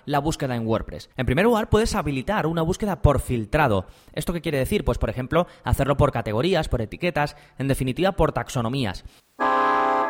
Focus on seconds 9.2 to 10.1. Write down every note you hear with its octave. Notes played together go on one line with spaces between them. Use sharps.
C4 D4 E4 G4 G#4 G#5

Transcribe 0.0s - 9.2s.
la búsqueda en WordPress. En primer lugar, puedes habilitar una búsqueda por filtrado. ¿Esto qué quiere decir? Pues por ejemplo, hacerlo por categorías, por etiquetas, en definitiva por taxonomías.